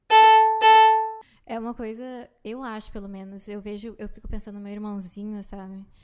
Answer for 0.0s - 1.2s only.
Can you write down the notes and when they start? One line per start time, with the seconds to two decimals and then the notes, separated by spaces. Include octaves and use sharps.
0.11 A4
0.62 A4